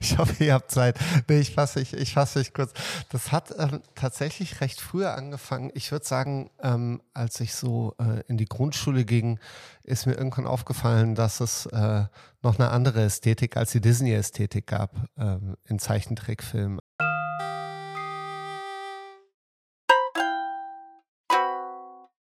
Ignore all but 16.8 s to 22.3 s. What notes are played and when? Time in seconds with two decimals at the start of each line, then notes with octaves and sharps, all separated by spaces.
17.00 D#3 F5 D#6 F6 E7
17.40 G4
17.95 D#6 C7
19.89 C5 A#5 B5
20.15 E4 F5 G5
21.30 C4 F#4 B4 B5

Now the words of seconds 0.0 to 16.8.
Ich hoffe, ihr habt Zeit. Nee, ich fasse mich, ich fasse mich kurz. Das hat ähm, tatsächlich recht früher angefangen. Ich würde sagen, ähm, als ich so äh, in die Grundschule ging, ist mir irgendwann aufgefallen, dass es äh, noch eine andere Ästhetik als die Disney-Ästhetik gab ähm, in Zeichentrickfilmen.